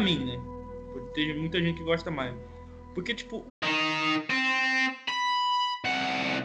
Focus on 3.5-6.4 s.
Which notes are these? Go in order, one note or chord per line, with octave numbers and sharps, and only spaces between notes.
D#3 D#4
C4
B5
C2 F#5